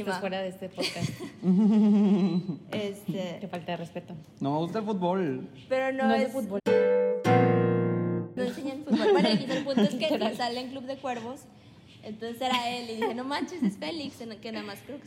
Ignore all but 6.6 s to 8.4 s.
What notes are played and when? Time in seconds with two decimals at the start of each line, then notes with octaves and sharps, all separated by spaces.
6.66 G3 A4 B4 A5
7.24 A#2 D#3 F3 G3 B3 C4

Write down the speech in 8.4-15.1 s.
no enseñan fútbol. Bueno, X, el punto es que sale en Club de Cuervos. Entonces era él y dije, no manches, es Félix, en- que nada más creo que